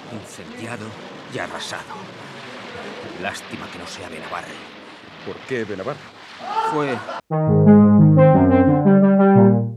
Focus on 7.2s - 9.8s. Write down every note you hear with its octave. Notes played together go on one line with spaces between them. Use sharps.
D#3
G#2
G#3
G#2
D#3
C4
F#2
C4
D3
G3
G3
G3
A#2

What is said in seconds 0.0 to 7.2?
Incendiado y arrasado. Lástima que no sea Benavar. ¿Por qué Benavar? Fue